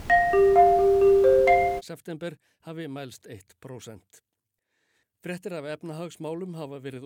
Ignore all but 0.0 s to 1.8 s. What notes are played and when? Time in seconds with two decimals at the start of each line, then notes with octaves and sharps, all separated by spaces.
0.10 F5 A#6
0.33 G4
0.56 F5
0.79 G4
1.01 G4
1.24 C5
1.47 F5 C7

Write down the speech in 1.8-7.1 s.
september hafi mælst 1%. Brettir af efnahagsmálum hafa verið